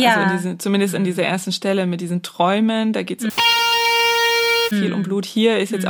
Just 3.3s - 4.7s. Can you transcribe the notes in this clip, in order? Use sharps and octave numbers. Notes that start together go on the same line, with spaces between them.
A#4 A#5